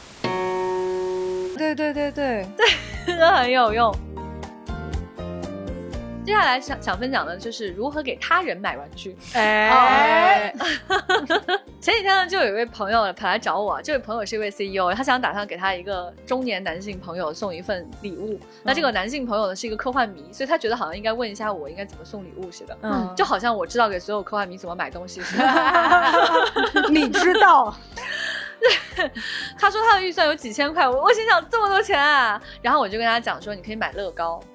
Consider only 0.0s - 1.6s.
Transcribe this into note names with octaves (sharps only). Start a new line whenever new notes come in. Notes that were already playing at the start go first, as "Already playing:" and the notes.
F#3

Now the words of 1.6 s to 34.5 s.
对对对对对对，真的很有用。接下来想想分享的就是如何给他人买玩具。哎，前几天呢，就有一位朋友跑来找我，这位朋友是一位 CEO，他想打算给他一个中年男性朋友送一份礼物。那这个男性朋友呢是一个科幻迷，所以他觉得好像应该问一下我应该怎么送礼物似的。嗯，就好像我知道给所有科幻迷怎么买东西似的。你知道？他说他的预算有几千块，我我心想这么多钱啊，然后我就跟他讲说你可以买乐高。